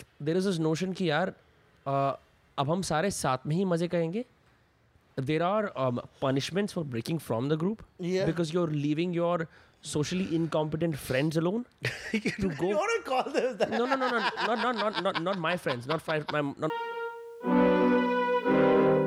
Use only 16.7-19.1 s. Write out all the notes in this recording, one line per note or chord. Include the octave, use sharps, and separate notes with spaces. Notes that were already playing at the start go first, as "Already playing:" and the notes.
Already playing: A#4
F#3 B3 D4 B4
D#3 G3 C4 B4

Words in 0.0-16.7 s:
there is this notion कि यार uh, अब हम सारे साथ में ही मजे करेंगे. There are um, punishments for breaking from the group Yeah. because you're leaving your socially incompetent friends alone to go. you want to call this that? no, no, no, no, not, not, not, not, not my friends, not fi- my, not